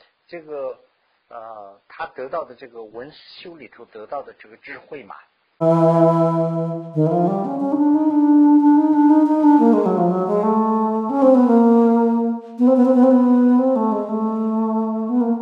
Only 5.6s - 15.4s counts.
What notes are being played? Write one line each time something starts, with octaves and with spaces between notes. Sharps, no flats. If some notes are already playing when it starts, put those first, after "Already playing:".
Already playing: E3
D#3
E3
F3
G3
C#4
C#4
D#4
D4
D#4
D4
D4
D#4
D4
D#4
D#4
D4
A#3
G#3
F#3
F3
F#3
G#3
A3
C#4
C4
B3
A#3
B3
C4
B3
C4
B3
C4
B3
C4
A3
G#3
A3
B3
A#3